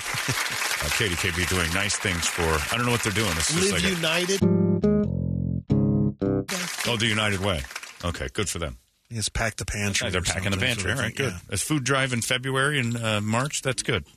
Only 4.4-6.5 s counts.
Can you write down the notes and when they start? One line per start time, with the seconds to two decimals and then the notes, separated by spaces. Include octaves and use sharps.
4.41 G#2 F3 G3
4.82 D#2 G#3
5.03 F1
5.70 G#1 C#2 G#2 C#3
6.22 C2 G2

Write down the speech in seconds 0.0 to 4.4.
uh, KDKB doing nice things for. I don't know what they're doing. It's just Live like United.